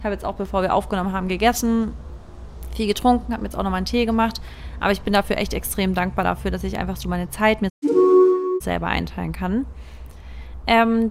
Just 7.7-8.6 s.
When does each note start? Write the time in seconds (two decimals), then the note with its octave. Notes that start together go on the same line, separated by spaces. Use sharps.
7.83 D4
7.88 A#4
7.93 F#4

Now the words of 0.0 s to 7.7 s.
habe jetzt auch, bevor wir aufgenommen haben, gegessen, viel getrunken, habe mir jetzt auch nochmal einen Tee gemacht, aber ich bin dafür echt extrem dankbar dafür, dass ich einfach so meine Zeit mir